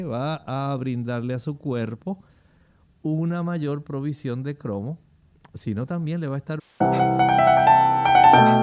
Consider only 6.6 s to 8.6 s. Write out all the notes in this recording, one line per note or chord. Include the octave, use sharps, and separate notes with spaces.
C2 C3 E3 F#5
F#5
F#5
G5
E5
F#5
G5
A5
G5
F#5
A5
B2 A3 G5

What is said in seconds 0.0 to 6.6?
va a brindarle a su cuerpo una mayor provisión de cromo, sino también le va a estar